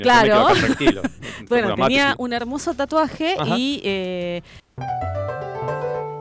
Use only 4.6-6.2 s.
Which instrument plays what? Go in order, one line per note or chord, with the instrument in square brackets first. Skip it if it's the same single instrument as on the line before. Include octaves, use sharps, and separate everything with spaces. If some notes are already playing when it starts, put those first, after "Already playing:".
[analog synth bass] C3 [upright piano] G5
[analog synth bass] B2 [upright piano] F#5
[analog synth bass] F#2 [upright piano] E5
[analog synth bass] G2 [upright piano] D5
[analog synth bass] B2 [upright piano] C5
[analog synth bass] D3
[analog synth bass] C3 [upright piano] G4
[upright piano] A4
[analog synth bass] C3
[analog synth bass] D3 [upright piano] C5
[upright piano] B4
A4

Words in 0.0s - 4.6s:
Claro. Yo me quedo. Bueno, tenía un hermoso tatuaje Ajá. y eh,